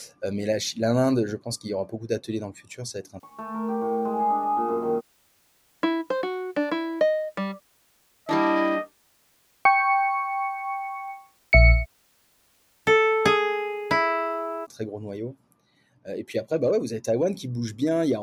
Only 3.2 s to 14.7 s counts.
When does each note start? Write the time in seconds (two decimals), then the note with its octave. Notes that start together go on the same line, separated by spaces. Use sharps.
3.23 C#6
3.39 A3
3.54 A#4
3.69 G4
3.81 A2
4.05 G#3
4.19 G#4
4.30 D4
4.43 D#5
4.57 A#2
4.68 F#2
4.82 D#3
5.83 E4
6.10 C5
6.23 F#4
6.56 D4
6.71 E4
7.01 D#5
7.37 G3
8.29 G3 A#3 D4 E4 D#5
9.65 G5 C#6 C#7
11.53 A#1 E5 C#7
12.87 A4
13.25 G#4
13.91 E4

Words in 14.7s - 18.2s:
très gros noyau. Euh, et puis après, bah ouais, vous avez Taïwan qui bouge bien, il y a